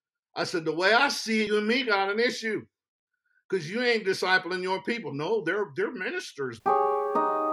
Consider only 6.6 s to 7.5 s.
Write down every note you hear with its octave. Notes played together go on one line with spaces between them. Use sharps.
G4 G#4 C#5
D#4 D#5 F#5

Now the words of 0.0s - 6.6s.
I said, the way I see you and me got an issue because you ain't discipling your people. No, they're, they're ministers.